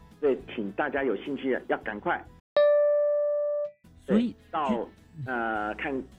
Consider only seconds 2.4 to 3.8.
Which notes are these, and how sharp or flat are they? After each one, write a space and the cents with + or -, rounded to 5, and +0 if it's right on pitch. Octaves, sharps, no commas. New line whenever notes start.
D5 +0